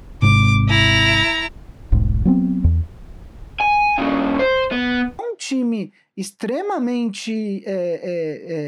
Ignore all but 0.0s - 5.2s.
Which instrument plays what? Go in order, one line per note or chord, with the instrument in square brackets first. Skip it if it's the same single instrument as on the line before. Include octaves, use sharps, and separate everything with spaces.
[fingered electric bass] G#1 G#2 C3 [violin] D6
[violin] E4 A#5
[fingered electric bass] D#1 B1 G#2
F#3 B3 C4
E2
[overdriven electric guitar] G#5
G2 C#3
C5
B3